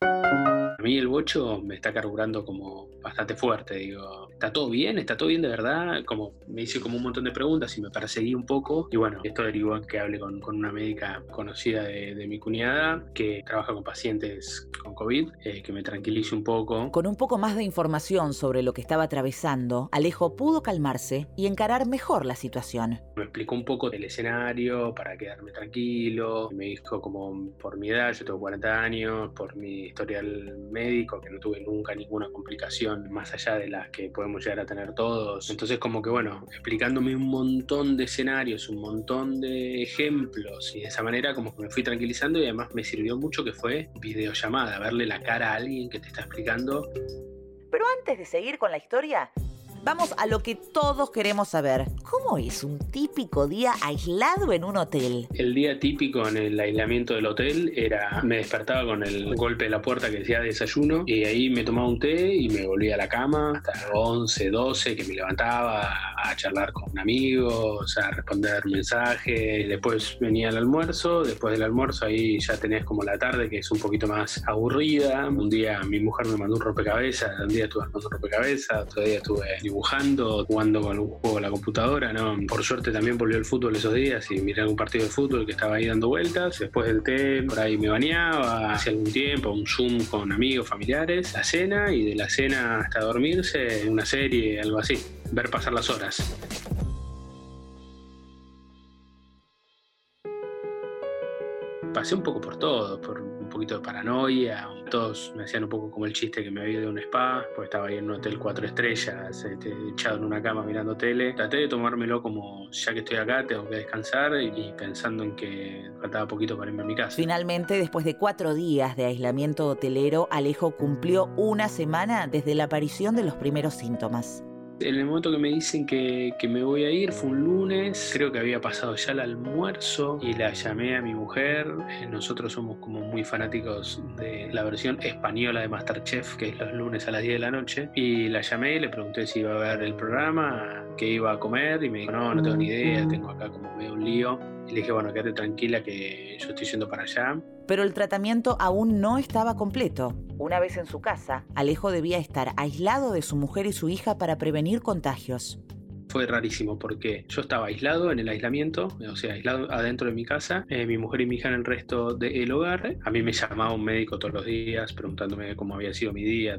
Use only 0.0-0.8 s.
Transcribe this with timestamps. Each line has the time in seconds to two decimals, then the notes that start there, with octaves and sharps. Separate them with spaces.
0.02 F#3 F#5 F#6
0.24 F5 F6
0.31 C#3
0.45 D#5 D#6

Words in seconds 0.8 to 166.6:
mí el bocho me está carburando como bastante fuerte, digo, ¿está todo bien? ¿Está todo bien de verdad? Como me hice como un montón de preguntas y me perseguí un poco y bueno, esto derivó en que hable con, una médica conocida de, mi cuñada que trabaja con pacientes con COVID, eh, que me tranquilice un poco. Con un poco más de información sobre lo que estaba atravesando, Alejo pudo calmarse y encarar mejor la situación. Me explicó un poco del escenario para quedarme tranquilo. Me dijo como por mi edad, yo tengo 40 años, por mi historial médico, que no tuve nunca ninguna complicación más allá de las que podemos llegar a tener todos. Entonces como que bueno, explicándome un montón de escenarios, un montón de ejemplos y de esa manera como que me fui tranquilizando y además me sirvió mucho que fue videollamada, verle la cara a alguien que te está explicando. Pero antes de seguir con la historia, Vamos a lo que todos queremos saber. ¿Cómo es un típico día aislado en un hotel? El día típico en el aislamiento del hotel era, me despertaba con el golpe de la puerta que decía desayuno y ahí me tomaba un té y me volvía a la cama hasta 11, 12 que me levantaba a charlar con amigos, a responder mensajes, después venía el almuerzo, después del almuerzo ahí ya tenías como la tarde que es un poquito más aburrida. Un día mi mujer me mandó un rompecabezas, un día estuve armando un rompecabezas, otro día estuve dibujando, jugando con un juego a la computadora, ¿no? Por suerte también volvió el fútbol esos días y miré algún partido de fútbol que estaba ahí dando vueltas. Después del té, por ahí me bañaba, hace algún tiempo, un Zoom con amigos, familiares, la cena y de la cena hasta dormirse, una serie, algo así. Ver pasar las horas. pasé un poco por todo, por un poquito de paranoia. Todos me hacían un poco como el chiste que me había ido de un spa, porque estaba ahí en un hotel cuatro estrellas, este, echado en una cama mirando tele. Traté de tomármelo como, ya que estoy acá, tengo que descansar y pensando en que faltaba poquito para irme a mi casa. Finalmente, después de cuatro días de aislamiento hotelero, Alejo cumplió una semana desde la aparición de los primeros síntomas. En el momento que me dicen que, me voy a ir, fue un lunes, creo que había pasado ya el almuerzo y la llamé a mi mujer. Eh, nosotros somos como muy fanáticos de la versión española de Masterchef, que es los lunes a las 10 de la noche. Y la llamé y le pregunté si iba a ver el programa, qué iba a comer y me dijo, no, no tengo ni idea, tengo acá como medio un lío. Y le dije, bueno, quédate tranquila que yo estoy yendo para allá. Pero el tratamiento aún no estaba completo. Una vez en su casa, Alejo debía estar aislado de su mujer y su hija para prevenir contagios fue rarísimo porque yo estaba aislado en el aislamiento, o sea, aislado adentro de mi casa, eh, mi mujer y mi hija en el resto del hogar. A mí me llamaba un médico todos los días preguntándome cómo había sido mi día,